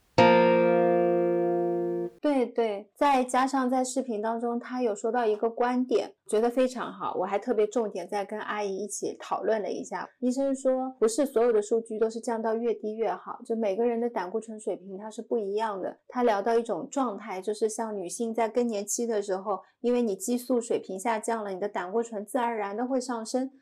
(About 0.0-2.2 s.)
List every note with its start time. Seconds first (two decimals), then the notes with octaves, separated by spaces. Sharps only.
0.18 F3 A#3